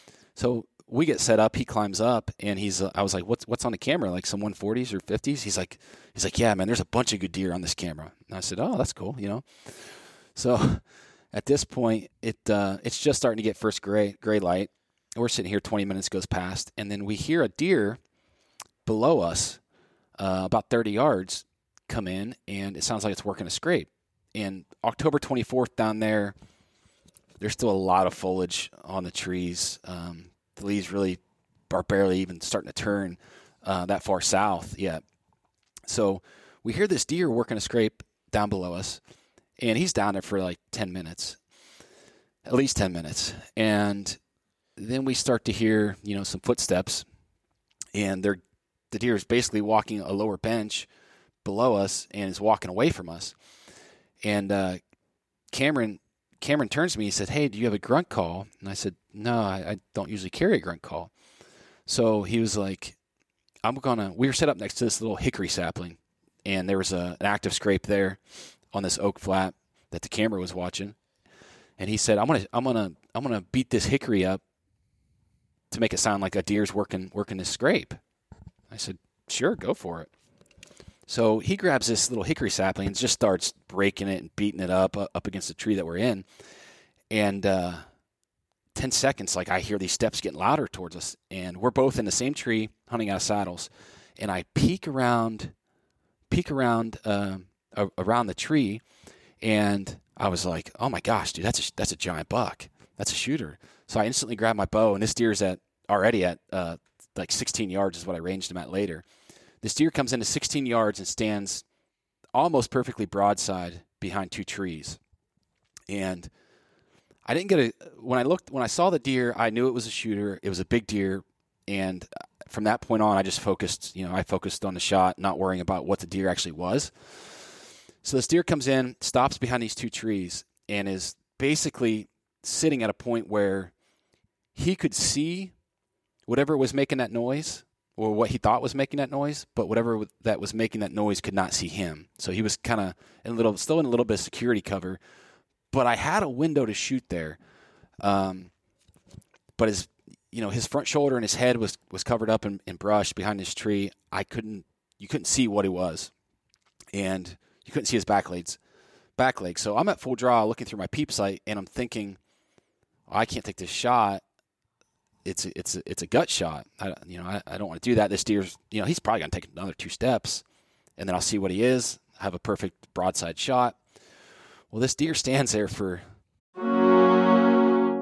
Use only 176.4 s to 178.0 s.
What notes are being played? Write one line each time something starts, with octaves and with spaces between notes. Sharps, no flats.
F#3 A#3 C#4 F#4